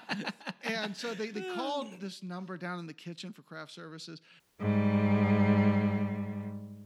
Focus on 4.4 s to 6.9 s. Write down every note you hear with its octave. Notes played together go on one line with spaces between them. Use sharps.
G#2 G3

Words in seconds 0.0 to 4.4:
and so they, they called this number down in the kitchen for craft services,